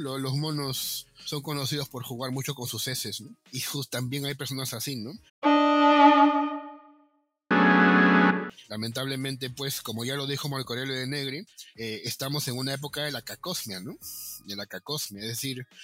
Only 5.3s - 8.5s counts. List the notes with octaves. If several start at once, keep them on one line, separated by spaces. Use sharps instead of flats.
D4 D#5
F#3 A3 B3 C#4 D4 G#4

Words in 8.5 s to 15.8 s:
Lamentablemente, pues, como ya lo dijo Marco de Negri, eh, estamos en una época de la cacosmia, ¿no? De la cacosmia, es decir,